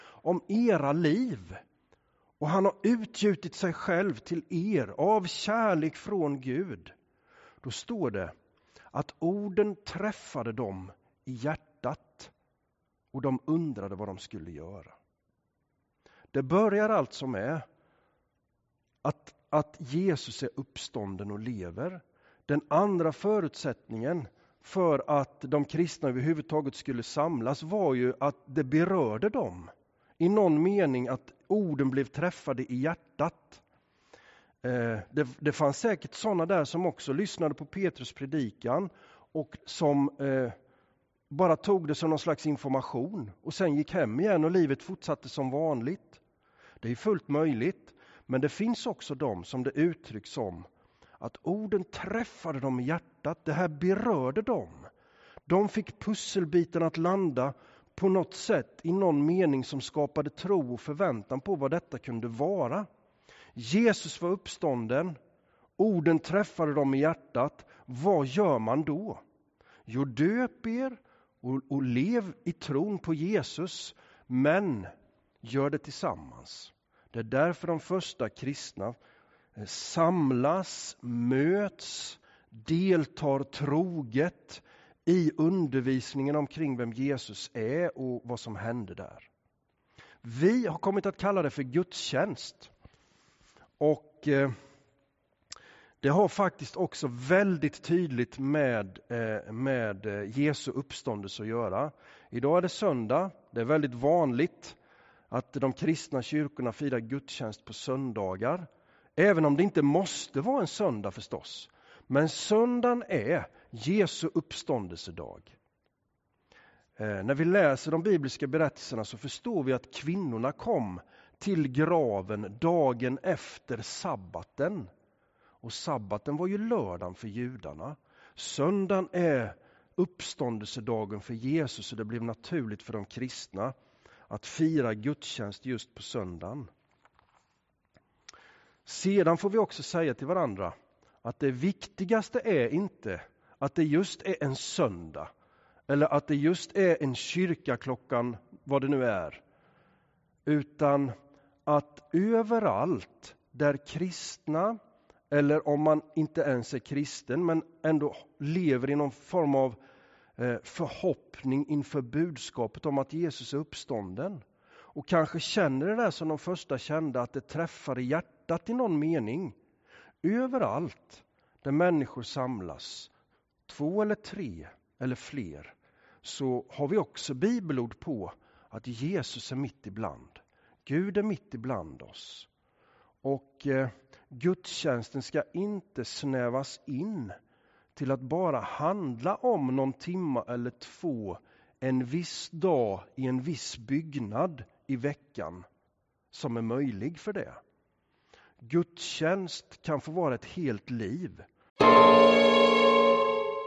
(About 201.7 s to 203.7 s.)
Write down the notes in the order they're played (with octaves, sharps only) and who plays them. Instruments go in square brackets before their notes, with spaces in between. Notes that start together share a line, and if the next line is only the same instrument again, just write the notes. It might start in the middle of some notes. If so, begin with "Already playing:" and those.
[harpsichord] A#1 [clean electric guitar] G#4 A4 C5 [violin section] C#5